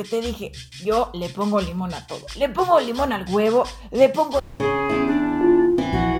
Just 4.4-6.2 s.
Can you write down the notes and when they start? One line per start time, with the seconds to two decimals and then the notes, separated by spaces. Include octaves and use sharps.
4.60 C#3 C#4 G#4
4.89 E2 E4
5.07 D4
5.41 F4
5.78 E3 C4
5.93 A#1 F#4